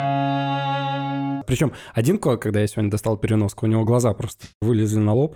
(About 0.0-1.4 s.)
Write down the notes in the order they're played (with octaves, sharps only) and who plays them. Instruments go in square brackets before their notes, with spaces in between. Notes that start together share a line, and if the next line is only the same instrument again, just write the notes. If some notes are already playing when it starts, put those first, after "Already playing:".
Already playing: [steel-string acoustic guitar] C#3 [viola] C#4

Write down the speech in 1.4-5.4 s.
Причем один кот, когда я сегодня достал переноску, у него глаза просто вылезли на лоб,